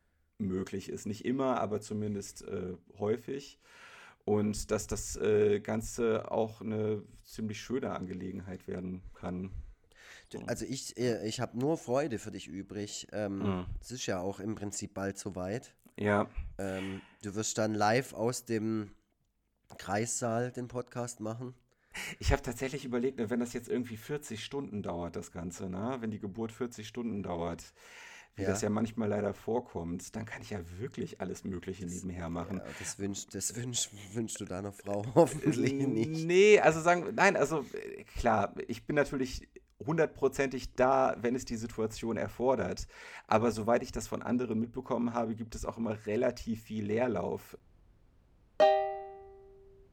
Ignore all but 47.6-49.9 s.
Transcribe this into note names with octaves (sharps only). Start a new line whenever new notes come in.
G4 D#5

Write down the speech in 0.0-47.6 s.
möglich ist. Nicht immer, aber zumindest äh, häufig. Und dass das äh, Ganze auch eine ziemlich schöne Angelegenheit werden kann. Also ich, äh, ich habe nur Freude für dich übrig. Ähm, mhm. Es ist ja auch im Prinzip bald soweit. Ja. Ähm, du wirst dann live aus dem Kreissaal den Podcast machen. Ich habe tatsächlich überlegt, ne, wenn das jetzt irgendwie 40 Stunden dauert, das Ganze, ne? wenn die Geburt 40 Stunden dauert, wie ja. das ja manchmal leider vorkommt, dann kann ich ja wirklich alles Mögliche nebenher machen. Ja, das wünschst das wünsch, wünsch du deiner Frau hoffentlich nicht. Nee, also sagen, nein, also klar, ich bin natürlich hundertprozentig da, wenn es die Situation erfordert. Aber soweit ich das von anderen mitbekommen habe, gibt es auch immer relativ viel Leerlauf